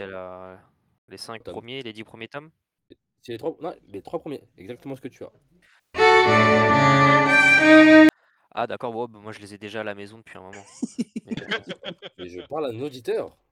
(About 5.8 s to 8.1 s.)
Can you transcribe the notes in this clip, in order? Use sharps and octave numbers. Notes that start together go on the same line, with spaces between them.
F#4 A4
A2 D4
C#3 D4
G5
D#4